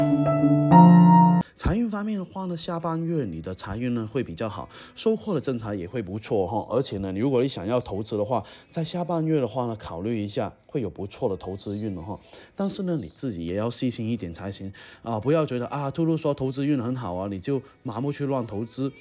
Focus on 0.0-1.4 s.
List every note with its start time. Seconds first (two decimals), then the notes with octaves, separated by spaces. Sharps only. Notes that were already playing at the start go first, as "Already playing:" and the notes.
Already playing: D3 E5
0.11 D3
0.26 E5
0.42 D3
0.71 F3 A#5